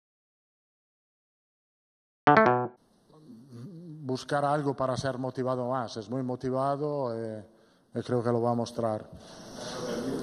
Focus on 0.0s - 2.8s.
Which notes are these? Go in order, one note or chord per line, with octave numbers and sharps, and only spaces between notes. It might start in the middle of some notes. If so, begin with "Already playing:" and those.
D3
A3
B2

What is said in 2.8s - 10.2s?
buscar algo para ser motivado más. Es muy motivado eh, y creo que lo va a mostrar.